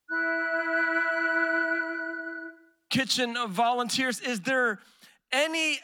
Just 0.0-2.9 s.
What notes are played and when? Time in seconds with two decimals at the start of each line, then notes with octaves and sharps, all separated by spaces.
0.09 E4 F#6